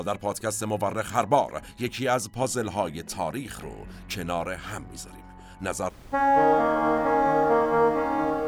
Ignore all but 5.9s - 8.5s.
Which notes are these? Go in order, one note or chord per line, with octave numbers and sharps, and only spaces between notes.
C#4
D#3
A#3
D#3
C#4
D#3
A#3
D#3
C#4
D#3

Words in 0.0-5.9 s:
در پادکست مورخ هر بار یکی از پازل های تاریخ رو کنار هم می‌ذاریم. نظر